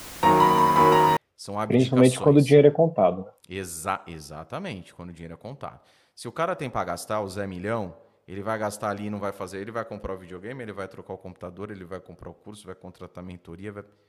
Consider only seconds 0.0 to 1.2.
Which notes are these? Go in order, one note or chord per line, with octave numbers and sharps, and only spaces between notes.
F#2 D#3 F#3 A#3 A#5
B5
B5
F#2 D#3 F#3 A#3 B5
A#5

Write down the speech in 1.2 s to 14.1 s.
São Principalmente quando o dinheiro é contado. Né? Exa exatamente, quando o dinheiro é contado. Se o cara tem para gastar o Zé Milhão, ele vai gastar ali, não vai fazer, ele vai comprar o videogame, ele vai trocar o computador, ele vai comprar o curso, vai contratar mentoria, vai...